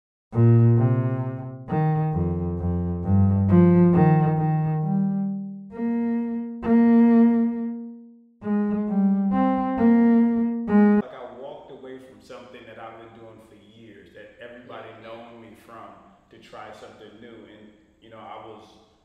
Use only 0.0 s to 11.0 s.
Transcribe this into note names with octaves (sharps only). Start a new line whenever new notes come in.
A#2
C3
D#3
F2
F2
G2
F3
D#3
D#3
G3
A#3
A#3
G#3
G3
C4
A#3
G#3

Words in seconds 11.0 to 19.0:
Like I walked away from something that I've been doing for years, that everybody known me from, to try something new. And you know, I was